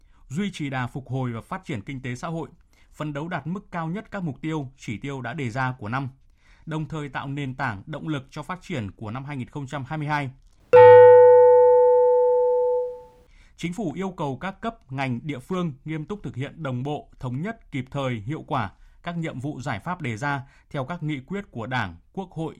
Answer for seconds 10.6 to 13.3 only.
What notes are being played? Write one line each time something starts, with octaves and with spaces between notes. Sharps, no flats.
B4 A5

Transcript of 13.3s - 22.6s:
Chính phủ yêu cầu các cấp, ngành, địa phương nghiêm túc thực hiện đồng bộ, thống nhất, kịp thời, hiệu quả các nhiệm vụ giải pháp đề ra theo các nghị quyết của Đảng, Quốc hội,